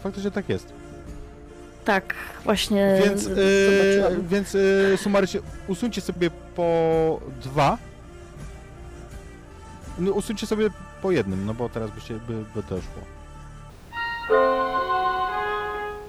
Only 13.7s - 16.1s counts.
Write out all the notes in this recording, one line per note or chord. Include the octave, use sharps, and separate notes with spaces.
A#5 F6
C4 A4 C5 E5 F#5 C6
F#4
G#4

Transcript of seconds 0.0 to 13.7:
Faktycznie tak jest. Tak, właśnie Więc, yy, zobaczyłam. więc yy, sumarycznie usuńcie sobie po dwa. No, usuńcie sobie po jednym, no bo teraz by się by, by doszło.